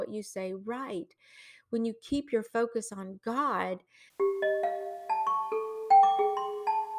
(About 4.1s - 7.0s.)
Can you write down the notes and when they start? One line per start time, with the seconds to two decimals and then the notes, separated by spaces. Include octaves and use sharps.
4.20 G4
4.42 D#5
4.63 F5
5.10 A5
5.27 C#6
5.52 A4
5.90 G5
6.03 D6
6.19 G#4
6.37 C6
6.67 A5